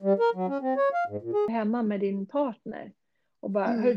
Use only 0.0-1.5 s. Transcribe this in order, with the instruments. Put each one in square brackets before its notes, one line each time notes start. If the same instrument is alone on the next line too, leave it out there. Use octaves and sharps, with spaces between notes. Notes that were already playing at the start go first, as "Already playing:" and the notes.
[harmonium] G3
A#4
F#3
C#4
C4
C#5
F5
G#2
A#2
G#4